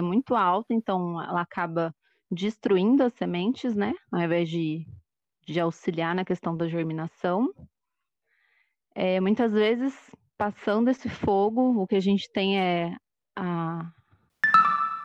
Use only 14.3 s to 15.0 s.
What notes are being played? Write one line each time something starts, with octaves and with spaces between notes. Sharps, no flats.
A6
E6
D6